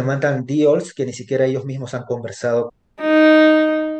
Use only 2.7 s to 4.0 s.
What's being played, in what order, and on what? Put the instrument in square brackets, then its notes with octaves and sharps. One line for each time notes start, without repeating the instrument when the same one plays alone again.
[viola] D#4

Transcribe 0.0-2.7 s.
mandan deals que ni siquiera ellos mismos han conversado